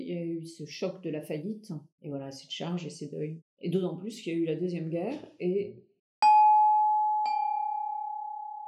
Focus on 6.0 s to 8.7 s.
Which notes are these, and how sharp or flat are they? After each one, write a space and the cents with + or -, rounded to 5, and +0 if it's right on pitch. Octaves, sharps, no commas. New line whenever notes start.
G#5 +40
G#5 -30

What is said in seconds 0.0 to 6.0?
Il y a eu ce choc de la faillite. Et voilà, cette charge et ces deuils. Et d'autant plus qu'il y a eu la Deuxième Guerre. Et